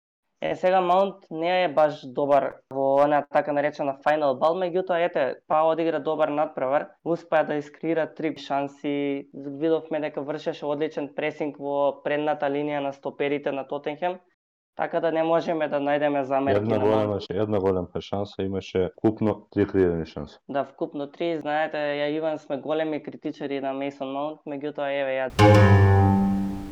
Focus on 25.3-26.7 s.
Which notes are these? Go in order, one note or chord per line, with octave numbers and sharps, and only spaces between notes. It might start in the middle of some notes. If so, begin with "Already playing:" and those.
G#2
G2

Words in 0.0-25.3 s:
Е, сега Маунт не е баш добар во она така наречена final ball, меѓутоа ете, па одигра добар надпревар, успеа да искрира три шанси, видовме дека вршеше одличен пресинг во предната линија на стоперите на Тотенхем, Така да не можеме да најдеме замерки една голема, една голема шанса имаше купно три креирани шанси. Да, вкупно три, знаете, ја Иван сме големи критичари на Мейсон Маунт, меѓутоа еве ја